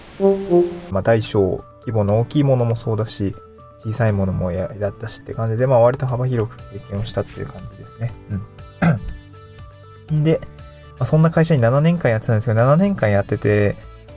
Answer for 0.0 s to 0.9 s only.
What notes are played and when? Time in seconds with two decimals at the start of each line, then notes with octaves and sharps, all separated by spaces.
0.21 G3
0.50 F3